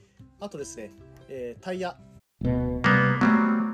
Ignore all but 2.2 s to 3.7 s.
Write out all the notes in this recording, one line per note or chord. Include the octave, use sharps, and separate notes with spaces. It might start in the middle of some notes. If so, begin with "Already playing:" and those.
D1 B2
C3 G3 A#3 B3
F#3 G3 A3 B3 C4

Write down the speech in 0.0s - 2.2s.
あとですね、え、タイヤ。